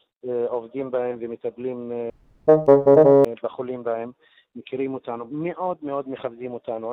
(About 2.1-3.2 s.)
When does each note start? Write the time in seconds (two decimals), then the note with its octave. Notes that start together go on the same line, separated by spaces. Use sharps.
2.48 D#3
2.68 C#3
2.87 C#3
2.96 D#3
3.05 C#3